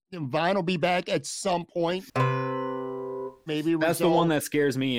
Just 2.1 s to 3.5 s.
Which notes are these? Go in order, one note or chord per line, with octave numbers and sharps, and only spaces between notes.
C3 B4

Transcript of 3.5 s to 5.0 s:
Maybe that's the one that scares me.